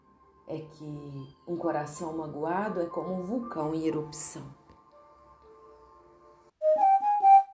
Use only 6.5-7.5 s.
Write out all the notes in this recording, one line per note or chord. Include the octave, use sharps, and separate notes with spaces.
D#5
G#5
G5
G#5
G5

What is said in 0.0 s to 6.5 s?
é que um coração magoado é como um vulcão em erupção.